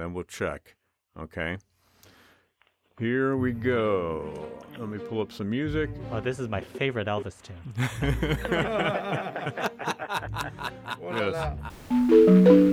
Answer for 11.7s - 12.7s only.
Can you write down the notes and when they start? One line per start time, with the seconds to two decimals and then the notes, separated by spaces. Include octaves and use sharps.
11.90 B3
12.09 E4 A4
12.27 F#3
12.46 D4 B4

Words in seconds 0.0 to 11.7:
then we'll check. Okay. Here we go. Let me pull up some music. Oh, this is my favorite Elvis tune. yes,